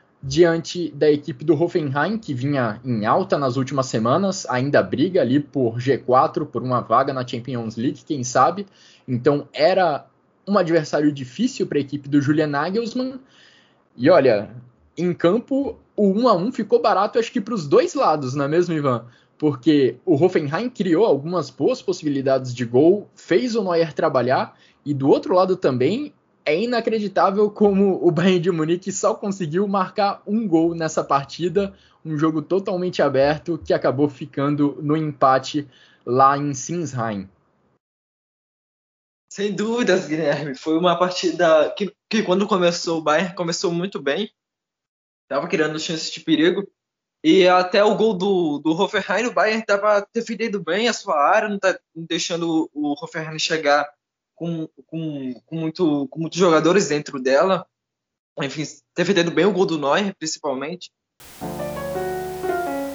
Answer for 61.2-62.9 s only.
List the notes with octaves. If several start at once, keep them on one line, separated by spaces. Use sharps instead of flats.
D2 D3 F3
D5
C#5
F#4
F#4
F4
C#4